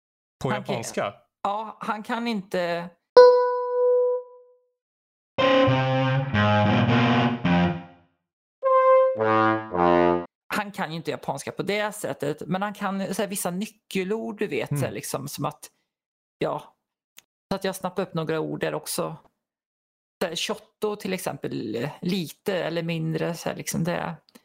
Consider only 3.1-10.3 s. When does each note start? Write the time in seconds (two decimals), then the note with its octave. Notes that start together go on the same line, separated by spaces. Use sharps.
3.17 B4
5.39 C#4 C5
5.68 C3
6.34 G#2
6.65 G#2 B2
6.88 B2 A#3
7.45 F2
8.63 C5
9.18 A2
9.73 F2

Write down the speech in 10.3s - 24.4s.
han kan ju inte japanska på det sättet, men han kan så här, vissa nyckelord, du vet, mm. så här, liksom, som att, ja, så att jag snappar upp några ord där också. Shotto till exempel, lite eller mindre, så här, liksom det